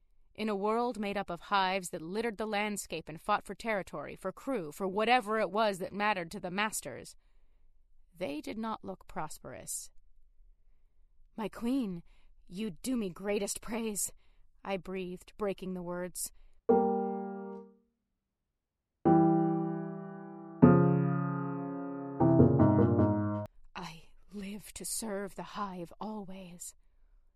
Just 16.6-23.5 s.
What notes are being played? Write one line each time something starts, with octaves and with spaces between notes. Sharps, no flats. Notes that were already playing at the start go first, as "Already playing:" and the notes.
G3 A#3
E3 G3
C#3 F3
C3 E3
A#2 C#3
G#2 C3
G2 A#2
G#2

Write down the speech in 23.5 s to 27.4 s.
I live to serve the hive always.